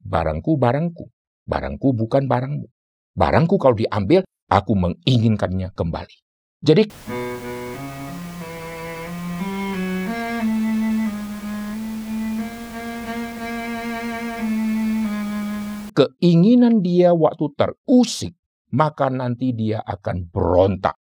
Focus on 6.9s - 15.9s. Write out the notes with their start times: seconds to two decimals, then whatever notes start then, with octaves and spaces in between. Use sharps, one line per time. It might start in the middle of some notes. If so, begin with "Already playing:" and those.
7.08 B2
7.41 B2
7.74 C#3
8.07 F3
8.41 E3
9.06 F3
9.40 G3
9.73 F#3
10.06 A#3
10.40 A3
11.06 G#3
11.40 G#3
11.73 A3
12.05 A3
12.39 A#3
12.73 A#3
13.05 A#3
13.38 A#3
14.38 A3
15.05 G#3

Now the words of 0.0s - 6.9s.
barangku, barangku. Barangku bukan barangmu. Barangku kalau diambil, aku menginginkannya kembali. Jadi